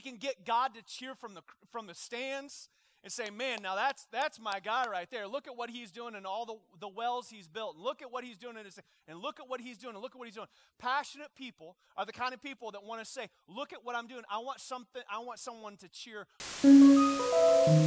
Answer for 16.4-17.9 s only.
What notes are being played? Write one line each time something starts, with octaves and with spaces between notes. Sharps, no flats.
C#4
C#5
D#6
B4
E5
C5
D#3